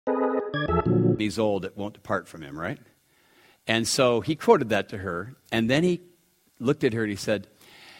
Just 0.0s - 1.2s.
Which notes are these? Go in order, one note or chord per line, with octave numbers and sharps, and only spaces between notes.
C4 G#4 A4 B4 D#5
G#4
D3 D5 G#6
E2 F3 G#4 A4 E5
A#2 D3 F3 F#3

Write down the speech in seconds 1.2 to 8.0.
he's old, it won't depart from him, right? And so he quoted that to her, and then he looked at her and he said,